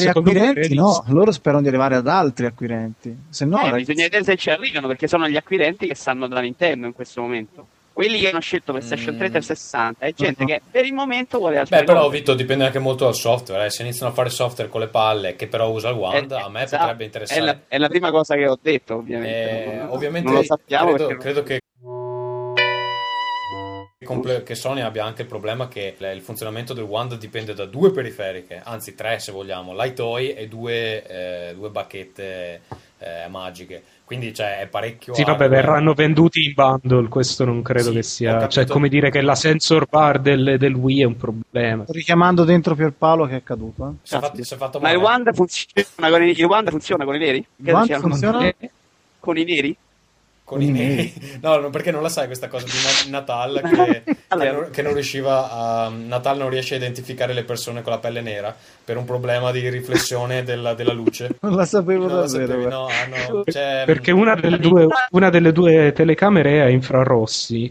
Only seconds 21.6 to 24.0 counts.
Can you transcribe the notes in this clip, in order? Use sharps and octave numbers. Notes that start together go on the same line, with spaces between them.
B2
B4 D5 B5
G2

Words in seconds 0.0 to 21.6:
voi acquirenti, no, loro sperano di arrivare ad altri acquirenti. Se no, Eh, ragazzi, bisogna vedere se ci arrivano perché sono gli acquirenti che stanno da Nintendo in questo momento. Quelli che hanno scelto PlayStation Mm. 3 360 è gente No. che per il momento vuole altre Beh, però cose. Vito dipende anche molto dal software. eh. Se iniziano a fare software con le palle che però usa il Wand, Eh, a me esatto. potrebbe È interessare. la, è la prima cosa che ho detto, ovviamente. Eh, Non- ovviamente non lo sappiamo credo, perché- credo che,